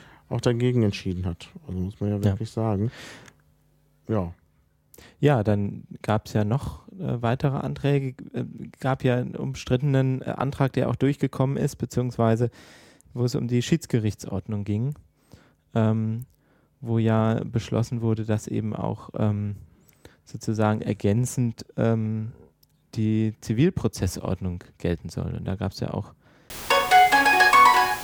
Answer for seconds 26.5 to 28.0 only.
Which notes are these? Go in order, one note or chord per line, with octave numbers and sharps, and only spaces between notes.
B3 C#5
G#4 F#5
C#4 G#5
G#5
F#4
G#5
B3 C#6
B5
F#4 G#5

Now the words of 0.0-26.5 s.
auch dagegen entschieden hat. Also muss man ja wirklich ja. sagen. Ja. Ja, dann gab es ja noch äh, weitere Anträge. Äh, gab ja einen umstrittenen äh, Antrag, der auch durchgekommen ist, beziehungsweise wo es um die Schiedsgerichtsordnung ging, ähm, wo ja beschlossen wurde, dass eben auch ähm, sozusagen ergänzend ähm, die Zivilprozessordnung gelten soll. Und da gab es ja auch